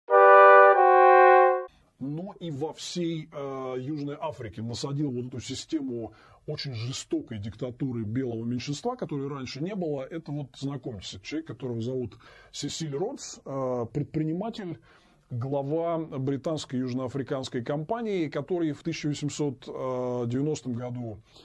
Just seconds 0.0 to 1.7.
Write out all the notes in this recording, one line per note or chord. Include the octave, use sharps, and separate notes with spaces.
G4 B4 D5
F#4 C5 G5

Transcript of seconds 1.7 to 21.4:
но и во всей э, Южной Африке насадил вот эту систему очень жестокой диктатуры белого меньшинства, которой раньше не было. Это вот, знакомьтесь, человек, которого зовут Сесиль Родс, э, предприниматель, глава британской южноафриканской компании, который в 1890 году